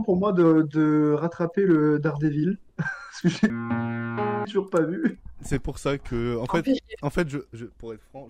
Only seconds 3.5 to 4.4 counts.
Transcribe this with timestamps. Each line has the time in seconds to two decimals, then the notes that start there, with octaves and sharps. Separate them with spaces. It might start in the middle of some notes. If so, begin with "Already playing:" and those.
Already playing: A#2
3.70 A#2
4.17 G#3